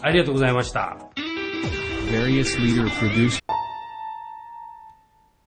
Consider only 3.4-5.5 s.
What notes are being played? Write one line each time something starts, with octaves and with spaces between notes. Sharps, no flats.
A5 A#5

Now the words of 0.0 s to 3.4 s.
ありがとうございました。